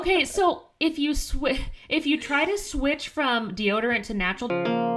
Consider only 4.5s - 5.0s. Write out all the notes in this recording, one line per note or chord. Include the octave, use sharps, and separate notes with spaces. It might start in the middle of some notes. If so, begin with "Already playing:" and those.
Already playing: C#3 F3 F5
A#3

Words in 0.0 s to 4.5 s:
okay, so if you swi if you try to switch from deodorant to natural